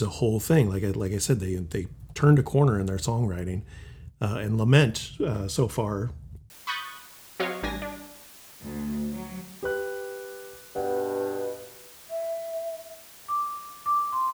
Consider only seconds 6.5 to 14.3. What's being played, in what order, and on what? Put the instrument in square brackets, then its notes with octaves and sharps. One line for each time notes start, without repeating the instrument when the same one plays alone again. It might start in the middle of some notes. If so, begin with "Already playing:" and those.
[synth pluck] B5 C#6 D#6 F#6 G6 A6
F#3 C4 F#4 C#5 D#5 F5
A1 G3 D4 G#5 A#6
D4
[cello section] D2
F#3
[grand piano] G4 B4 F#6
[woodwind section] G2 B2 [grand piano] F#5
[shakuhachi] E5
[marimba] D6
D6
C6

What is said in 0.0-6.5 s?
a whole thing. Like I, like I said, they they turned a corner in their songwriting, uh, and Lament uh, so far